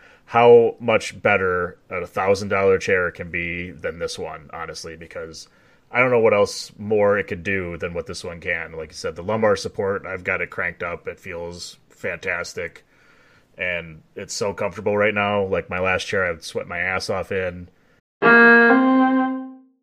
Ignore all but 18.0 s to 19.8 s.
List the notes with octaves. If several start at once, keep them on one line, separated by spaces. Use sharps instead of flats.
A#3
C4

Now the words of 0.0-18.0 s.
how much better a thousand dollar chair can be than this one, honestly, because I don't know what else more it could do than what this one can. Like you said, the lumbar support, I've got it cranked up. It feels fantastic. And it's so comfortable right now. Like my last chair, I would sweat my ass off in,